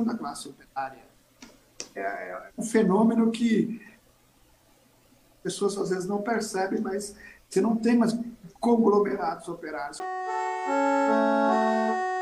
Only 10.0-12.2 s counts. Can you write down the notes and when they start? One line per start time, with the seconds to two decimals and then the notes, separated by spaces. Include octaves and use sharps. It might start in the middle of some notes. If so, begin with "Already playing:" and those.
Already playing: F#4
10.27 A4
10.67 C#4
11.08 A3
11.48 F#4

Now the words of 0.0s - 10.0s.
uhum. da classe operária. É, é um fenômeno que pessoas às vezes não percebem, mas você não tem mais conglomerados operários,